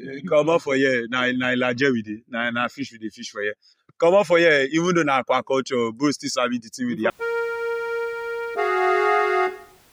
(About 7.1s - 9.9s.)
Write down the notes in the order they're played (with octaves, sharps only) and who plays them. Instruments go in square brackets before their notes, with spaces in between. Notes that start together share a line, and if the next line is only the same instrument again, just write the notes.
[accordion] A#4
F#4 G#4 F5